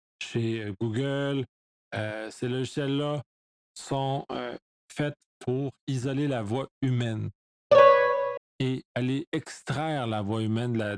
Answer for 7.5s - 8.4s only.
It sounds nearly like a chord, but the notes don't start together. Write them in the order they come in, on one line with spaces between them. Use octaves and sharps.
D5 C#5 B4